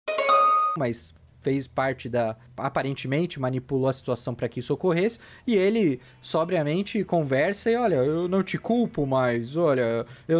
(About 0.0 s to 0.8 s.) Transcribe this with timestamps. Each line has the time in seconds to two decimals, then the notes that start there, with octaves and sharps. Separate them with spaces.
0.08 D#5
0.18 C#5
0.29 D#6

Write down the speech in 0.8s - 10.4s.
mas fez parte da. aparentemente manipulou a situação para que isso ocorresse. E ele sobriamente conversa e: olha, eu não te culpo, mas olha, eu